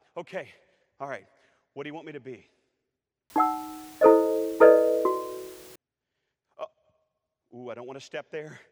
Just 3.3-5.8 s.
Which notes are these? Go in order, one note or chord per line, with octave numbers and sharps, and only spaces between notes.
D#4 F#5 E6
E4 A4 C5 D#5
E4 A4 B4 D5 D#5
F#4